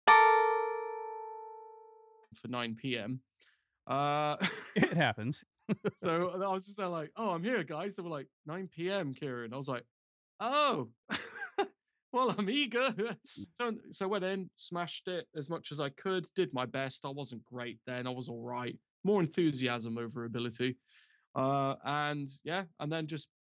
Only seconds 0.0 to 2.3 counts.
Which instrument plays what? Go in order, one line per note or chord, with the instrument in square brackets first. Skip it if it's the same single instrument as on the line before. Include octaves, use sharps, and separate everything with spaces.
[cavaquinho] A4 A#4 D6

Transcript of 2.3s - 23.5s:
for 9 p.m. Uh, It happens. so I was just there like, "Oh, I'm here, guys." They were like, "9 p.m., Kieran." I was like, "Oh." Well, I'm eager. so, so I went in, smashed it as much as I could, did my best. I wasn't great then. I was all right. More enthusiasm over ability. Uh, and yeah, and then just